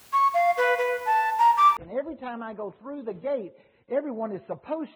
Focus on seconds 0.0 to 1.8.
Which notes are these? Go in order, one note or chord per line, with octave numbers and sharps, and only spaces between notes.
C#6
F5
B4
B4
A5
A#5
D6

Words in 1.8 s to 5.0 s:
and every time I go through the gate, everyone is supposed